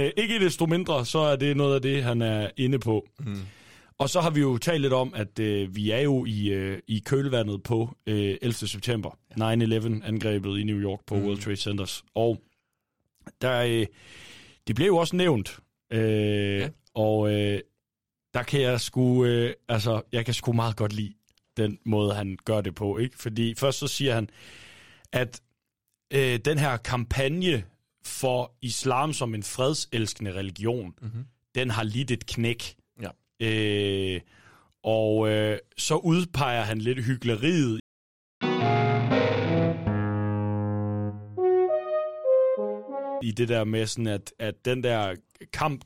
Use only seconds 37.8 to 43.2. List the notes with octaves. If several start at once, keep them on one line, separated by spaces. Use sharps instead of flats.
D#3 F#3 B3
A#2 C#3 G#4 F5
G#2 B2 G#3 C4 A#4 B4 D#5
E3
G#2
F#4
D#5
C5
G#3
C#4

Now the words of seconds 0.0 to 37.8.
øh, ikke desto mindre, så er det noget af det, han er inde på. Mm. Og så har vi jo talt lidt om, at øh, vi er jo i, øh, i kølvandet på øh, 11. september. 9-11-angrebet i New York på mm. World Trade Centers. Og der, øh, det blev jo også nævnt. Øh, ja. Og øh, der kan jeg sgu, øh, altså, jeg kan sgu meget godt lide den måde, han gør det på. ikke? Fordi først så siger han, at øh, den her kampagne for islam som en fredselskende religion, mm-hmm. den har lidt et knæk. Ja. Øh, og øh, så udpeger han lidt hyggeleriet